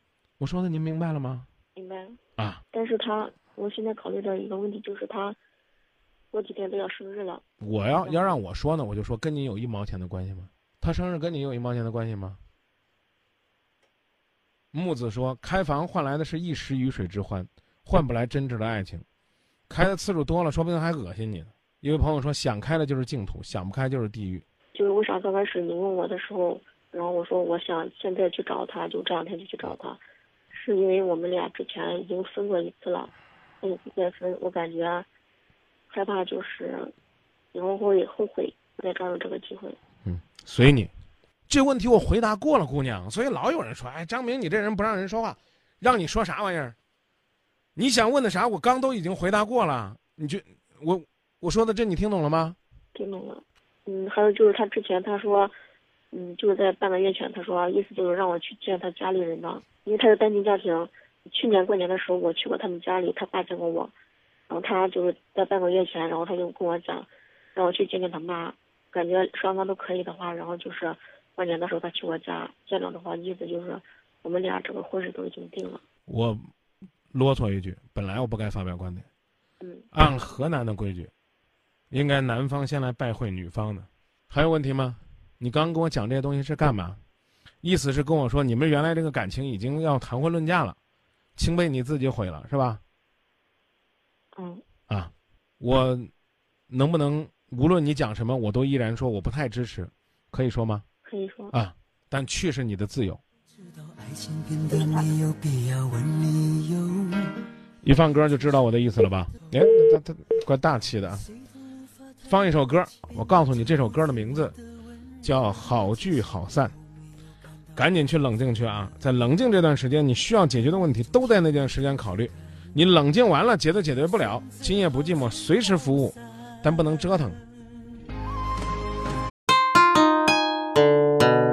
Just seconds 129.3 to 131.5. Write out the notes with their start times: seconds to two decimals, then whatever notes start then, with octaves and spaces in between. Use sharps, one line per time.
129.49 C5
129.75 F4
129.95 D#4
130.28 G#5
130.76 D3
131.20 B2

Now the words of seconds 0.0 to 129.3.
我说的您明白了吗？明白。啊。但是他，我现在考虑的一个问题就是他，过几天都要生日了。我要要让我说呢，我就说跟你有一毛钱的关系吗？他生日跟你有一毛钱的关系吗？木子说：“开房换来的是一时鱼水之欢，换不来真挚的爱情。开的次数多了，说不定还恶心你呢。”一位朋友说：“想开了就是净土，想不开就是地狱。”就是为啥刚开始你问我的时候，然后我说我想现在去找他，就这两天就去找他，是因为我们俩之前已经分过一次了，嗯，再分，我感觉害怕就是以后会后悔再抓住这个机会。嗯，随你。这问题我回答过了，姑娘。所以老有人说，哎，张明，你这人不让人说话，让你说啥玩意儿？你想问的啥，我刚都已经回答过了。你就我我说的这你听懂了吗？听懂了。嗯，还有就是他之前他说，嗯，就是在半个月前，他说意思就是让我去见他家里人呢，因为他是单亲家庭。去年过年的时候，我去过他们家里，他爸见过我。然后他就是在半个月前，然后他就跟我讲，让我去见见他妈，感觉双方都可以的话，然后就是过年的时候他去我家见了的话，意思就是我们俩这个婚事都已经定了。我。啰嗦一句，本来我不该发表观点。嗯，按河南的规矩，应该男方先来拜会女方的。还有问题吗？你刚跟我讲这些东西是干嘛？意思是跟我说你们原来这个感情已经要谈婚论嫁了，情被你自己毁了，是吧？嗯。啊，我能不能无论你讲什么，我都依然说我不太支持，可以说吗？可以说。啊，但去是你的自由。一放歌就知道我的意思了吧？哎，他他怪大气的啊！放一首歌，我告诉你，这首歌的名字叫《好聚好散》。赶紧去冷静去啊！在冷静这段时间，你需要解决的问题都在那段时间考虑。你冷静完了，解都解决不了，今夜不寂寞，随时服务，但不能折腾。